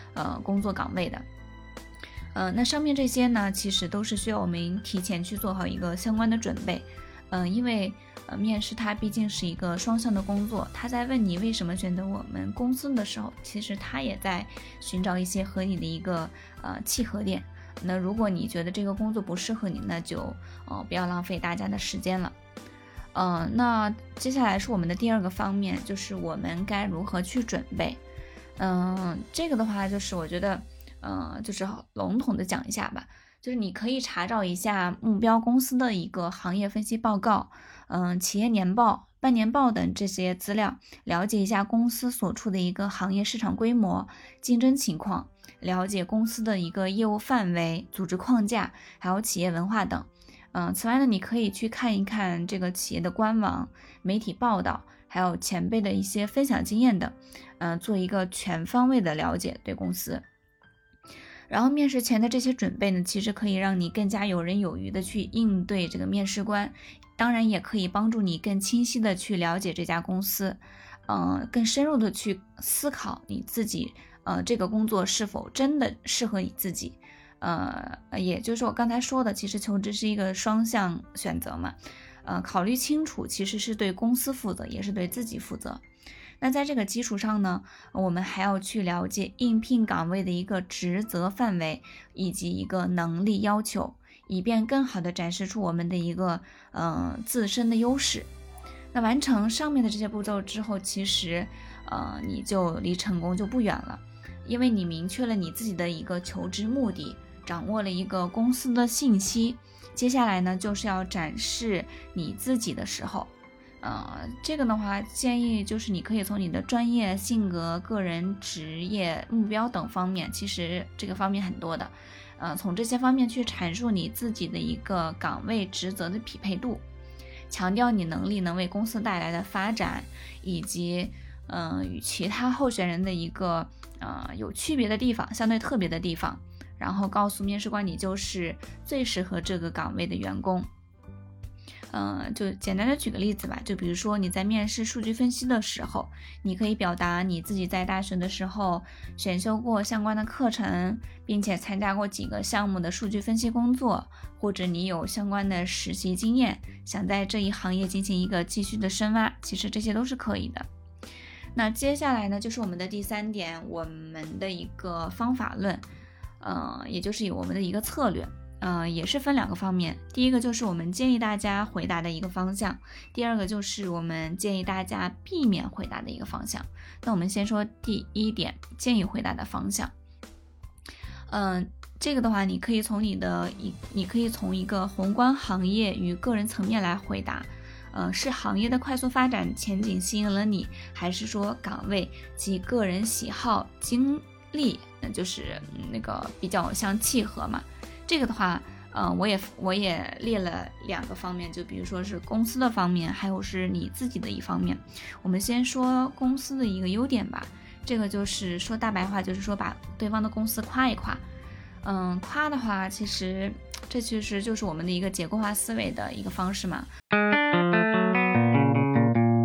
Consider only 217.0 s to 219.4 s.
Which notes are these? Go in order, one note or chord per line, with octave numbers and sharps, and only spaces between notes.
G#3
D4
F3
A3
F#3
B3
A#2
C#3
C#3
A#2
A#2